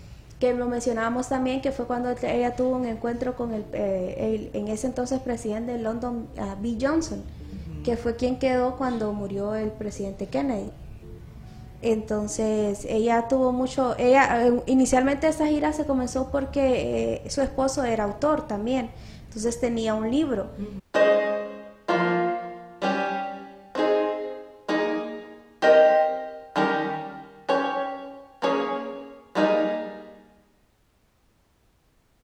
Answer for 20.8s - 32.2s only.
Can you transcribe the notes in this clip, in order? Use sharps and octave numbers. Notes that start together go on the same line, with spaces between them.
G#3 C#4 G#4 C5 D#5
F3 A#3 F4
G3 C#4 G4
C4 D#4 G#4
A#3 D#4 G#4
C4 G4 A#4 D#5
D#3 G3 C#4 G4 A#4
C#4 G4 C#5
A#3 C#4 G#4 C#5
G3 A#3 D#4 G#4